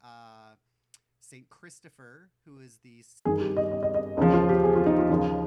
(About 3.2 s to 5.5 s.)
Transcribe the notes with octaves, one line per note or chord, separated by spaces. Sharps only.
G2 D#3 G#4
G4
D#5
D#5
D#5
D#5
D#2 C#3 F3 D#4
F4
G4
G#4
F4
D#4
F4
D#2 C#3 F3 D#4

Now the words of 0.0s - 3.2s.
Uh, Saint Christopher, who is the